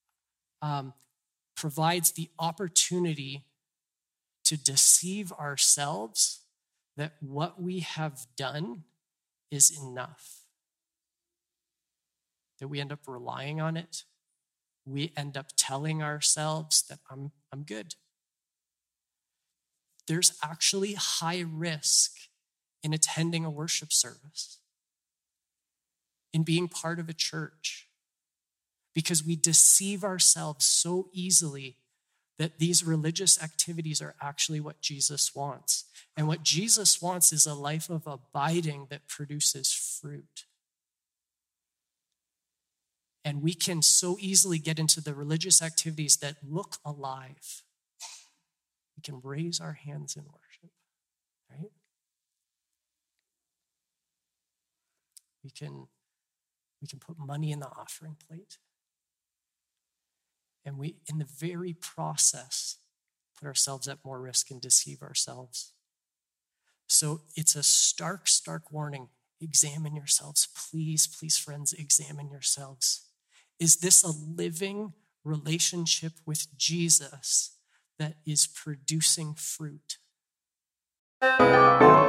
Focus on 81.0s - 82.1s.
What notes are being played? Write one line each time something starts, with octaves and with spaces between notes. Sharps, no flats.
C4
C2 G#3 E4 B4 F5 D#6
G5 D6 A6
F5 C#6 E6
G#1 E3 F#3 A4 F5 F#5 C6
C#5 C6 C#6